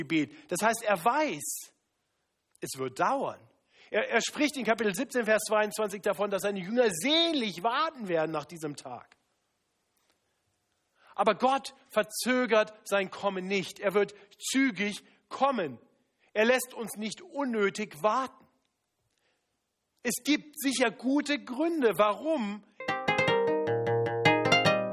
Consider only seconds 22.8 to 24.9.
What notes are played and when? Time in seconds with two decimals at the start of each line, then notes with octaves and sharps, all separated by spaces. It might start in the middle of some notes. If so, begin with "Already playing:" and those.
Already playing: C5
22.88 C4 G4
23.08 C4 G#4
23.18 C5
23.27 G3 A#4
23.47 D#4
23.67 A#2
23.87 A#2
24.06 A#2
24.25 D#4 G#4
24.45 C4
24.52 F5
24.65 G3 D#5